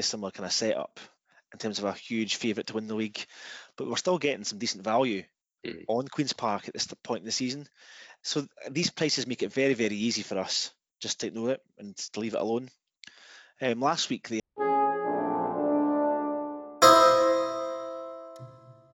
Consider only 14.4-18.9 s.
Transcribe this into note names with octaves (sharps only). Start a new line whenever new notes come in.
A1 F2 C#4 G#4
A#1 F#2 A#2 A3 C4 D4
D2 D3 G#3 D4
E4 C5 D#5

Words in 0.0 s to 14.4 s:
similar kind of setup in terms of a huge favourite to win the league, but we're still getting some decent value mm. on Queen's Park at this point in the season. So these prices make it very, very easy for us just to ignore it and to leave it alone. Um, last week they